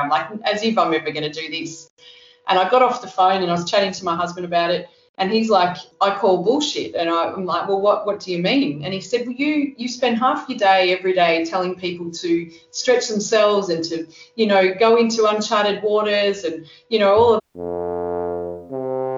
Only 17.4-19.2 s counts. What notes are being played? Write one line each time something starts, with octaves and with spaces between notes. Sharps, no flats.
F2
C3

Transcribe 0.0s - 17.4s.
I'm like, as if I'm ever going to do this. And I got off the phone and I was chatting to my husband about it. And he's like, I call bullshit. And I'm like, well, what, what do you mean? And he said, well, you, you spend half your day every day telling people to stretch themselves and to, you know, go into uncharted waters and, you know, all of